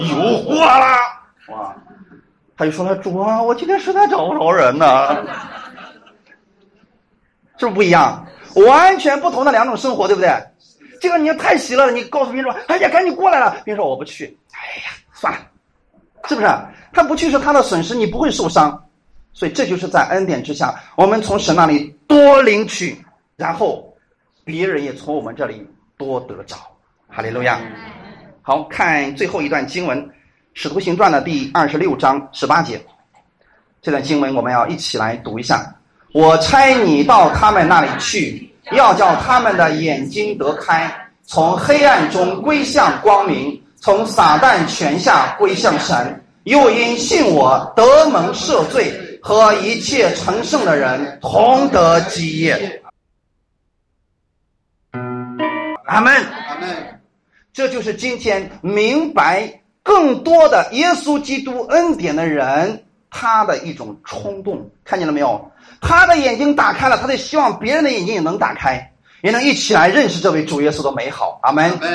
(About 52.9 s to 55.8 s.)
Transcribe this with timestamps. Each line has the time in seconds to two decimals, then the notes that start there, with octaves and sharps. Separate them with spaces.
54.94 B2
55.39 D#4 D5 B5